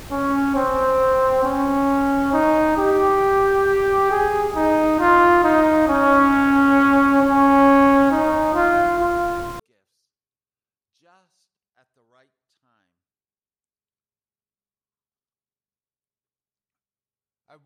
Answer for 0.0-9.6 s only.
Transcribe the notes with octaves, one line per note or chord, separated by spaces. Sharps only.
C#4
C4
C#4
D#4
G4
G#4
D#4
F4
D#4
C#4
C#4
D#4
F4
F4